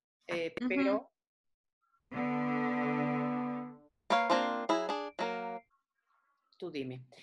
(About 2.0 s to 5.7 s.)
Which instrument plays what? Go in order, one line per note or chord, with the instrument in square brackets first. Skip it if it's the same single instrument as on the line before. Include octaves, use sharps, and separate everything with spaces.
[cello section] D3 [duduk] B3
[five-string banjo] A#3 A#4 B4 C#5 F5
A#3 C4 D4 F4 C5
F#3 E4 G#4
D4 G#4
F#3 A#3 A#4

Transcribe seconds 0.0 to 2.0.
eh, pero